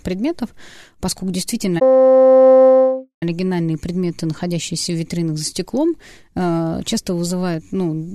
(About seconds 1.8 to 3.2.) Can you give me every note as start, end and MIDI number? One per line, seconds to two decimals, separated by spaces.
1.82 2.98 60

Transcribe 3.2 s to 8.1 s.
оригинальные предметы, находящиеся в витринах за стеклом, э, часто вызывают ну,